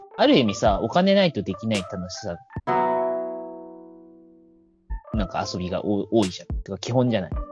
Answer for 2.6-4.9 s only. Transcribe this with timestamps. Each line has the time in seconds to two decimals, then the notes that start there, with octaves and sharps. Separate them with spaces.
2.67 F#3 B3 E4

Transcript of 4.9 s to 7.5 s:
なんか遊びが多多いじゃん。てか基本じゃない。